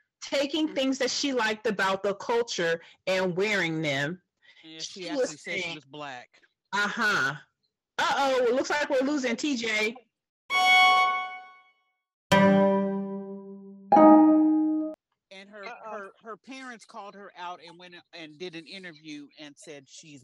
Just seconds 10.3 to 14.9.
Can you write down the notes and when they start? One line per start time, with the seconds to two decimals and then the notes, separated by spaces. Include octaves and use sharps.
10.51 F#5 C#6
12.32 G3
13.92 D#4 G#5